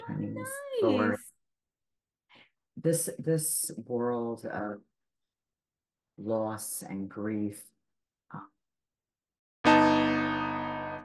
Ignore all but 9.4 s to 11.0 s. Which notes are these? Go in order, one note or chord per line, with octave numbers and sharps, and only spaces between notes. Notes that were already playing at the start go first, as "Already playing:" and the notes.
G1 B3 D#4 A5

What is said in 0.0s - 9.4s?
Her name oh, nice. This this world of loss and grief uh,